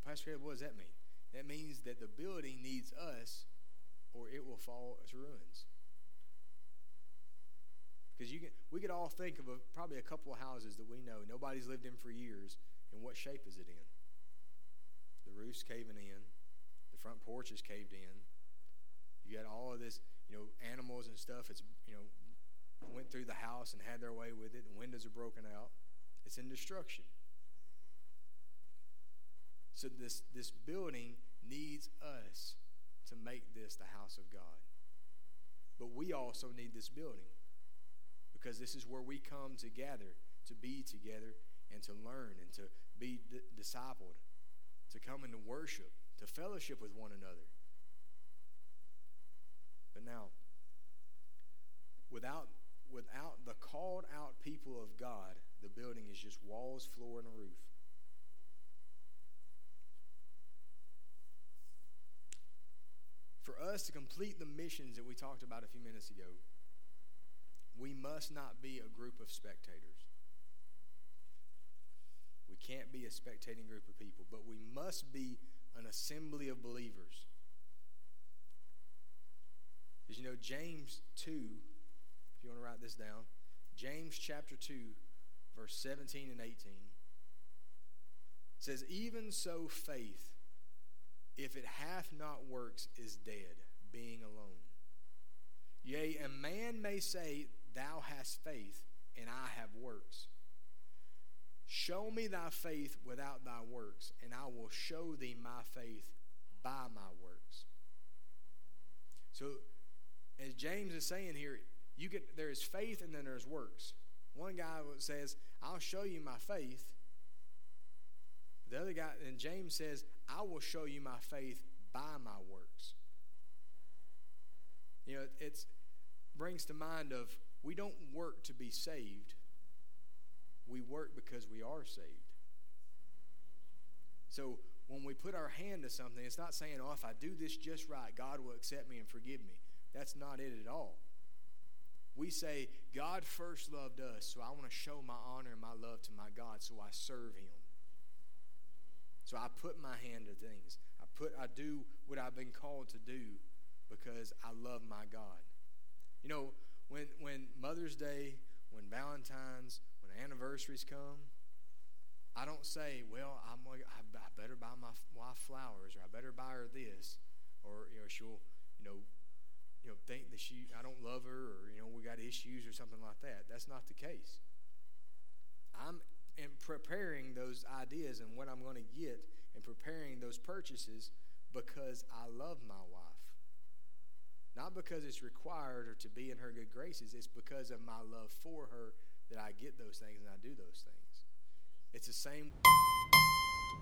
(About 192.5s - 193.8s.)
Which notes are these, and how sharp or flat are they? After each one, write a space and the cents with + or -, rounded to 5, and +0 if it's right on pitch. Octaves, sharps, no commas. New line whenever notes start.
C6 -20
C6 +0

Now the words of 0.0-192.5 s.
Pastor Ed, what does that mean? That means that the building needs us, or it will fall to ruins. Because you can, we could all think of a, probably a couple of houses that we know nobody's lived in for years, and what shape is it in? The roof's caving in, the front porch is caved in. You got all of this, you know, animals and stuff. It's you know went through the house and had their way with it, The windows are broken out. It's in destruction. So this, this building needs us to make this the house of God. But we also need this building because this is where we come together to be together and to learn and to be d- discipled, to come into worship, to fellowship with one another. But now, without, without the called out people of God, the building is just walls, floor, and a roof. For us to complete the missions that we talked about a few minutes ago, we must not be a group of spectators. We can't be a spectating group of people, but we must be an assembly of believers. As you know, James 2, if you want to write this down, James chapter 2, verse 17 and 18 says, Even so, faith, if it hath not works, is dead, being alone. Yea, a man may say, Thou hast faith, and I have works. Show me thy faith without thy works, and I will show thee my faith by my works. So, as James is saying here, you get there is faith and then there's works. One guy says, "I'll show you my faith." The other guy, and James says, "I will show you my faith by my works." You know, it brings to mind of we don't work to be saved we work because we are saved. So when we put our hand to something, it's not saying, oh, if I do this just right, God will accept me and forgive me. That's not it at all. We say, God first loved us, so I want to show my honor and my love to my God, so I serve him. So I put my hand to things. I put I do what I've been called to do because I love my God. You know, when when Mother's Day, when Valentine's, when anniversaries come, I don't say, well, I'm, I better buy my wife flowers, or I better buy her this, or you know, she'll, you know, you know, think that she, I don't love her, or you know, we got issues or something like that. That's not the case. I'm in preparing those ideas and what I'm going to get, and preparing those purchases because I love my wife. Not because it's required or to be in her good graces. It's because of my love for her that I get those things and I do those things. It's the same